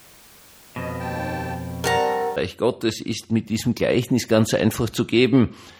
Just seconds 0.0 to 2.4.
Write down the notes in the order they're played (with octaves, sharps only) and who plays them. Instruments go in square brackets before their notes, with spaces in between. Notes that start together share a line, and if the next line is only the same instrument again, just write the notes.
[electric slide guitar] F2 B2 [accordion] D#5
[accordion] D#2 G5 A5
[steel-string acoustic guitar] G2 A5 A#5 [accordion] G3 C4 [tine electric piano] A#4 F#5